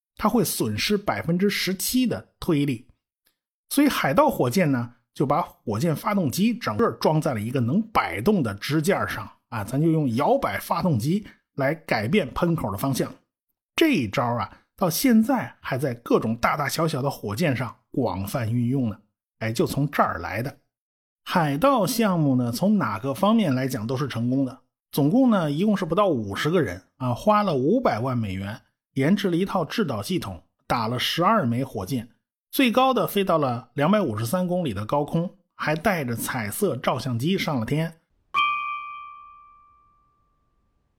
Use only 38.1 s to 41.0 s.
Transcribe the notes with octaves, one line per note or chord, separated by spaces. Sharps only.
C#6 D6 D7 D#7 G7